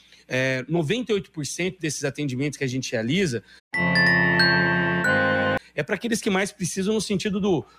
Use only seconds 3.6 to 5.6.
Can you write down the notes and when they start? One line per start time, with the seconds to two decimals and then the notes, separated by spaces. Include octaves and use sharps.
3.74 F2 C#3 F3 A3 B6
3.95 A6
4.06 A#6
4.40 G6
5.04 G2 D#3 G#3 C4 F4 F#6